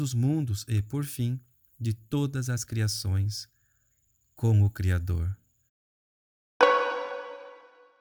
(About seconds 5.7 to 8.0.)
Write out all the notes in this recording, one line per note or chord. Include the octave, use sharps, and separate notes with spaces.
B4 C#5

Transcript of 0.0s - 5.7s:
os mundos e, por fim, de todas as criações com o Criador.